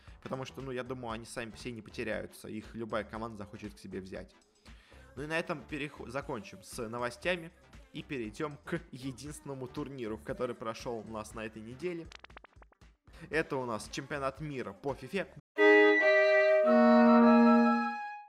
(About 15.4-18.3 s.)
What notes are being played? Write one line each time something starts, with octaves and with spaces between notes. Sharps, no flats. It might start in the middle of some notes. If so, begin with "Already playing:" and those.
D#4 G#4 B6
G4 D#5
A#3 F#4 E6
G#5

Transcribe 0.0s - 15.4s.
Потому что, ну, я думаю, они сами все не потеряются. Их любая команда захочет к себе взять. Ну и на этом переход... закончим с новостями и перейдем к единственному турниру, который прошел у нас на этой неделе. Это у нас чемпионат мира по FIFA.